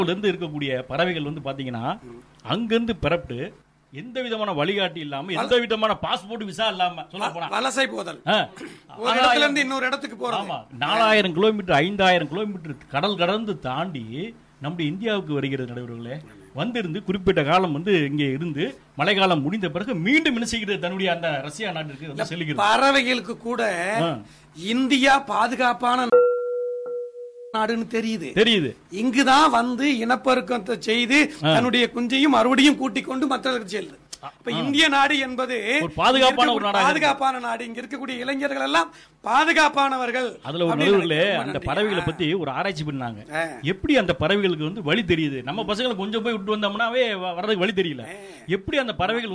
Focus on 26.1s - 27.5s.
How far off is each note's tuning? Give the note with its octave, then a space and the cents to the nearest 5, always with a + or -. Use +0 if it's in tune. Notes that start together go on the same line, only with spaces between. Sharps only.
B4 -20
B4 -35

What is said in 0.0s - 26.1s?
இருந்து இருக்கக்கூடிய பறவைகள் வந்து பாத்தீங்கன்னா அங்கிருந்து பிறப்பிட்டு எந்த விதமான வழிகாட்டி இல்லாம எந்த விதமான பாஸ்போர்ட் விசா இல்லாம சொல்ல போனா. வலசை போதல். ஆ, ஒரு இடத்துல இருந்து இன்னொரு இடத்துக்கு போறது. ஆமா நாலாயிரம் கிலோமீட்டர் ஐந்தாயிரம் கிலோமீட்டர் கடல் கடந்து தாண்டி நம்முடைய இந்தியாவுக்கு வருகிறது நடுவர்களே வந்திருந்து குறிப்பிட்ட காலம் வந்து இங்கே இருந்து மழைக்காலம் முடிந்த பிறகு மீண்டும் என்ன செய்கிறது? தன்னுடைய அந்த ரஷ்யா நாட்டிற்கு செல்கிறது. பறவைகளுக்கு கூட. இந்தியா பாதுகாப்பான